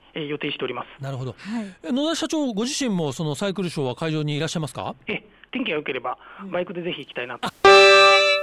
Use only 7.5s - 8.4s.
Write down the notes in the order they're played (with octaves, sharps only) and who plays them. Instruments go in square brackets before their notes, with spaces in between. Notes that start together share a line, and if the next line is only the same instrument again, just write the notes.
[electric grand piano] G4 [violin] D5 E6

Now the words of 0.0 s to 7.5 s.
えー予定しております。なるほど。はい。え野田社長、ご自身もそのサイクルショーは会場にいらっしゃいますか？え天気が良ければ、バイクでぜひ行きたいなと。